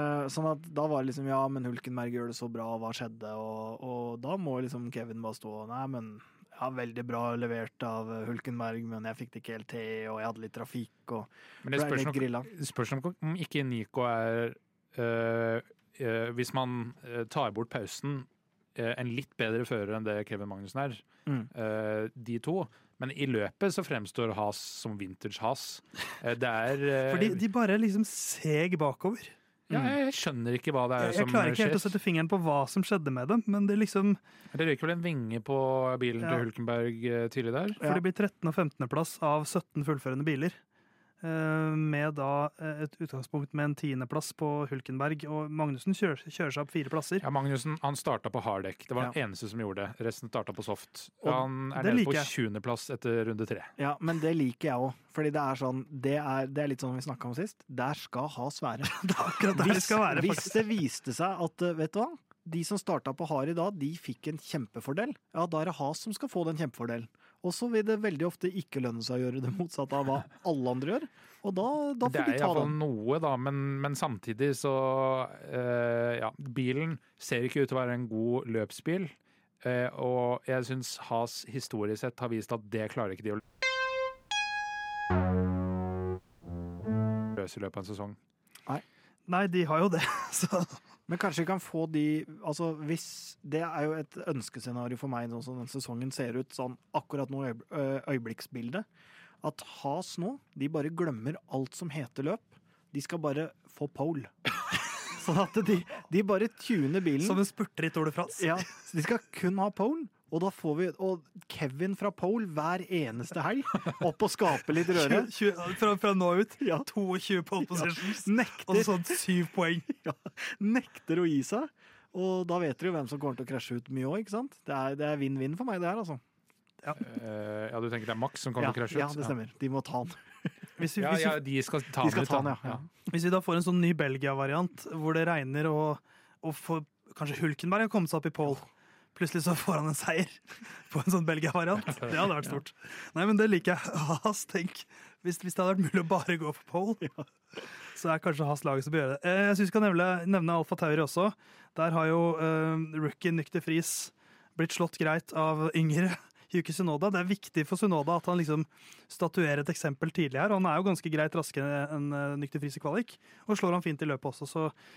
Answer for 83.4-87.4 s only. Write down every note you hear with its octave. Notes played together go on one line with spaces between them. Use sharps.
C5
G#5
F#2
F2
A2 A3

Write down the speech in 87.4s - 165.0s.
løse i løpet av en sesong. Nei, de har jo det. Så Men kanskje vi kan få de Altså hvis Det er jo et ønskescenario for meg, sånn som den sesongen ser ut sånn akkurat nå, øyeblikksbildet. At Has nå, de bare glemmer alt som heter løp. De skal bare få pole. Sånn at de, de bare tuner bilen. Som en spurter i Tour de France. Ja, så de skal kun ha pole. Og da får vi Og Kevin fra pole hver eneste helg. Opp og skape litt røre. 20, 20, fra, fra nå ut. Ja. 22 pole positions. Nekter, Og sånn syv poeng. ja, nekter å gi seg. Og da vet dere jo hvem som kommer til å krasje ut mye òg, det er vinn-vinn for meg, det her, altså. Eh, ja, du tenker det er Max som kommer Ja, til å krasje ut? ja, det stemmer. De må ta han. Hvis vi, Ja, hvis, ja, vi, de skal ta De skal ut, ta han ja. ja. hvis vi da får en sånn ny Belgia-variant hvor det regner og, og får, kanskje Hulkenberg har kommet seg opp i pole. Plutselig så får han en seier på en sånn Belgia-variant. Det hadde vært stort. Nei, men det liker jeg. Has, tenk. Hvis, hvis det hadde vært mulig å bare gå for pole, så er kanskje Has laget som bør gjøre det. Eh, Jeg syns vi skal nevne, nevne Alfa Tauri også. Der har jo uh, rookie Nykter Friis blitt slått greit av yngre Yuki Sunoda. Det er viktig for Sunoda at han liksom statuerer et eksempel tidlig her. og Han er jo ganske greit raskere enn uh, Nykter Friis i kvalik, og slår han fint i løpet også. Så